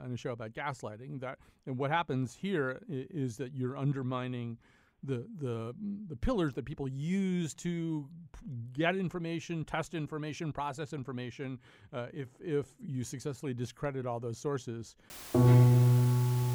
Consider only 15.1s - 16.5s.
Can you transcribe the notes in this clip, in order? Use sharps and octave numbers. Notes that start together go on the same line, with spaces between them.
B2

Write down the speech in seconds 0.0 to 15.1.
on a show about gaslighting. That and what happens here is, is that you're undermining the the the pillars that people use to get information, test information, process information. Uh, if if you successfully discredit all those sources,